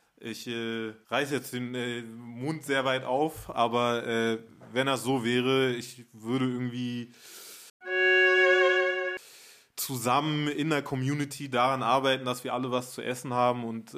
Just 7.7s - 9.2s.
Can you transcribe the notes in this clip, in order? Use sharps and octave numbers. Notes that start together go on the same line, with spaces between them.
F#4 C#5